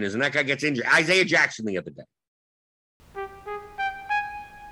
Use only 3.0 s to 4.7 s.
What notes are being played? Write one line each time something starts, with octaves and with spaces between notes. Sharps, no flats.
G4
G#4
G5
G#5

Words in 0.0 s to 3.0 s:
is, and that guy gets injured. Isaiah Jackson the other day.